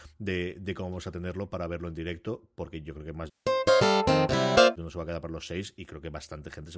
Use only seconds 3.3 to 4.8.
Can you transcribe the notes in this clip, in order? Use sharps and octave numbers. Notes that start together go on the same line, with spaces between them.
C5
C5 C#5 D#5 F5
G3 A4 F5
F2 D#3 C4
C3 F#3 G3 E4
A#3 F4 C5 D5 E5 F5